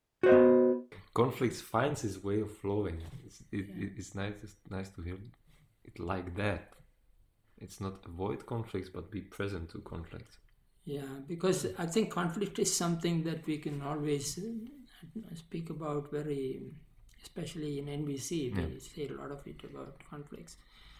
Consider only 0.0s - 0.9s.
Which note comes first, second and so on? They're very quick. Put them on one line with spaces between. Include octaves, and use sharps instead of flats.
F#4 C5 D#5 B3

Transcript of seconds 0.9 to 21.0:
conflicts finds its way of flowing. It's, it, it- it's nice, it's nice to hear it like that. It's not avoid conflicts, but be present to conflicts. Yeah, because I think conflict is something that we can always uh, speak about very, especially in NVC. we say a lot of it about conflicts.